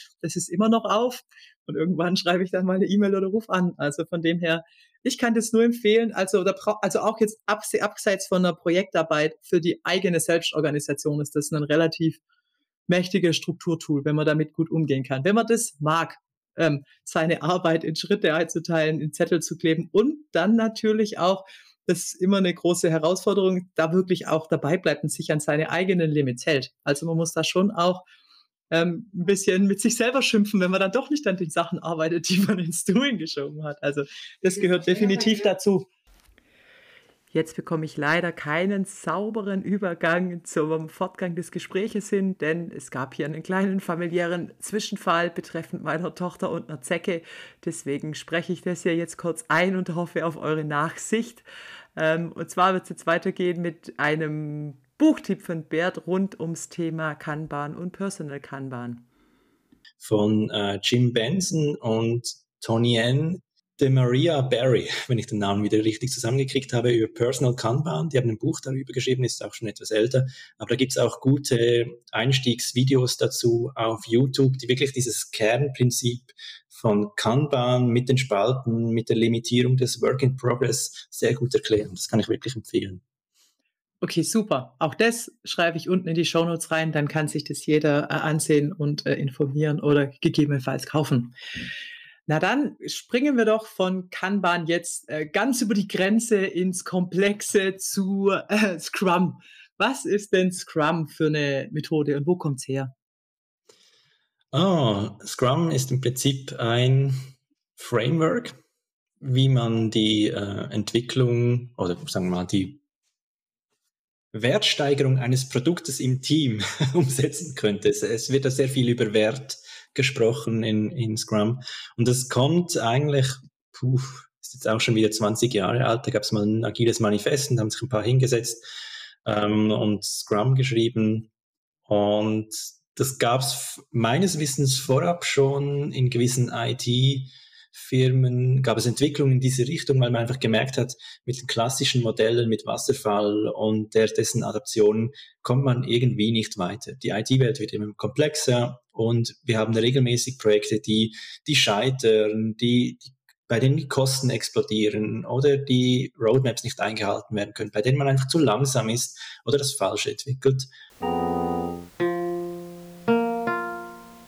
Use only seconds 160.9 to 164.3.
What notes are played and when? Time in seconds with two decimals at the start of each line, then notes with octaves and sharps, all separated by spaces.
161.02 F2 B3 G#4 G5 A#5
162.00 F3
163.08 A#3
163.47 F4